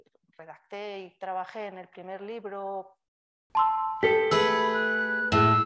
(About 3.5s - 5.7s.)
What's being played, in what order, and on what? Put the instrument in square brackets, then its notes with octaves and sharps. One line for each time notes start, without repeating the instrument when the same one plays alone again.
[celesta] A5 C6 E6
[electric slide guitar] G4 A4 [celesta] B6
[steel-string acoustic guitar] A3 G#4 B4 [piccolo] B5 [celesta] E6
[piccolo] F#6
[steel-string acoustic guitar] A2 [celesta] G#4 E7 [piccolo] E6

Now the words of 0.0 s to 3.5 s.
redacté y trabajé en el primer libro